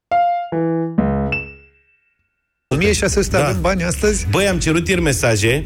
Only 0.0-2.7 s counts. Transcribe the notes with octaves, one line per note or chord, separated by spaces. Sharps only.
F5
E3
C#2
E7